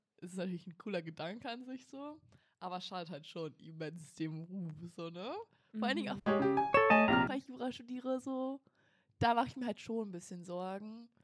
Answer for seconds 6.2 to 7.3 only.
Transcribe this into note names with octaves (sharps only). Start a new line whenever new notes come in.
G#3 G4 C#5
C#3 G4
G#5
A4 C#5 E7
A3 C#5 D#5 G#5 A5
A#1 C3 A#5 F6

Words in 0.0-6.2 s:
es ist natürlich ein cooler Gedanke an sich so, aber schadet halt schon immens dem Ruf, so, ne? Vor allen Dingen auch, Mhm.